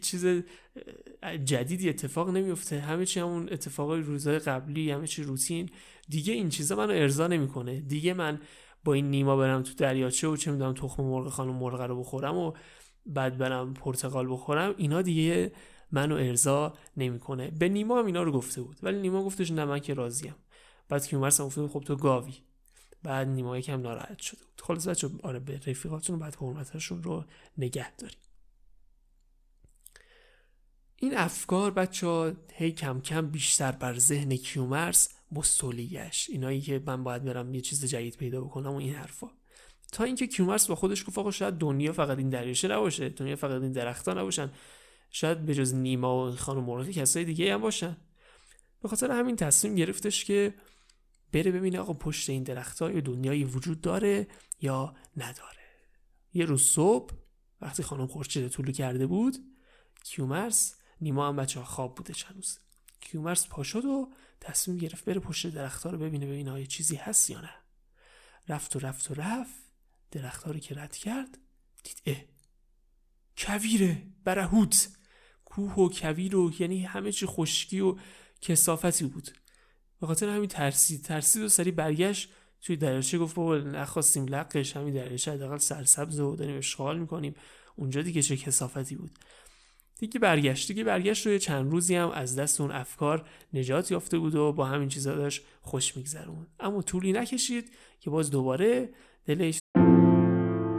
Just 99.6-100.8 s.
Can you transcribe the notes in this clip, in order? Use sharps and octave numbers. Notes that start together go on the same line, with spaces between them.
A2 F3 C4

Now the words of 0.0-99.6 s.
چیز جدیدی اتفاق نمیفته. همه چی همون اتفاقای روزهای قبلی همه چی روتین. دیگه این چیزا منو ارضا نمی‌کنه. دیگه من با این نیما برم تو دریاچه و چه می‌دونم تخم مرغ خانم مرغ رو بخورم و بعد برم پرتقال بخورم اینا دیگه منو ارضا نمی‌کنه. به نیما هم اینا رو گفته بود. ولی نیما گفتش نه من که راضیم. بعد که عمر گفته خب تو گاوی. بعد نیما یکم ناراحت شده بود. خلاص بچه آره به رفیقاتون بعد حرمتشون رو نگه داریم این افکار بچه ها هی کم کم بیشتر بر ذهن کیومرس مستولی گشت اینایی که من باید برم یه چیز جدید پیدا بکنم و این حرفا. تا اینکه کیومرس با خودش گفت آقا شاید دنیا فقط این دریاچه نباشه دنیا فقط این درختها نباشن. شاید به جز نیما و خانم مرغ کسای دیگه هم باشن. به خاطر همین تصمیم گرفتش که بره ببینه آقا پشت این درختها یه دنیایی وجود داره یا نداره. یه روز صبح وقتی خانم خورشید طولو کرده بود کیومرس نیما هم بچه خواب بوده چند روز. کیومرس پا شد و تصمیم گرفت بره پشت درختها رو ببینه ببینه آیا چیزی هست یا نه. رفت و رفت و رفت درختها رو که رد کرد دید اه کویره برهوت. کوه و کویر و یعنی همه چی خشکی و کسافتی بود. به خاطر همین ترسید. ترسید و سری برگشت. توی دریاچه گفت بابا نخواستیم لقش همین دریاچه حداقل سرسبز و داریم اشغال می‌کنیم. اونجا دیگه چه کسافتی بود. دیگه برگشت دیگه برگشت روی چند روزی هم از دست اون افکار نجات یافته بود و با همین چیزا داشت خوش میگذرون اما طولی نکشید که باز دوباره دلش